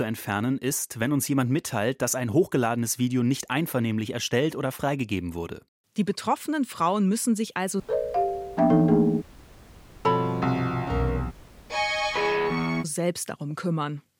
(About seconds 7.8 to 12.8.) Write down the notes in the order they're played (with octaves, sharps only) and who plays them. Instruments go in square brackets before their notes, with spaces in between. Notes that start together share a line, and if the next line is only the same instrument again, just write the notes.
[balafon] A4 B4 C#5 D#5
G4 F5
F3 A#3 B3 D4 E5 G5
E3 D#4 A4
A3 A#3 D4 D#4 G#4
[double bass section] G2 [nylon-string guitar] B2 F3 C4 [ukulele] A4 C#5 B5
[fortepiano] C2
[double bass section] B1 E2 B2 [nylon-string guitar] C#4 A#4
[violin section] D#5 G#5 C#6
[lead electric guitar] G#4 B4
[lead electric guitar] E2 [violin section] C#6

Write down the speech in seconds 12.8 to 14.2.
selbst darum kümmern.